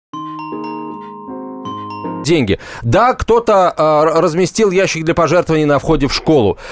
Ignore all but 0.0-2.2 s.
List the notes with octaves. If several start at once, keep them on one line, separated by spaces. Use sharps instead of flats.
D#3 C6
A#5
A#3 D#4 G#4
A#5
G#3
C4 F#4 C5
G#2 C6
A#5
F3 C4 D#4 A#4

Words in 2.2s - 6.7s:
деньги. Да, кто-то э, разместил ящик для пожертвований на входе в школу,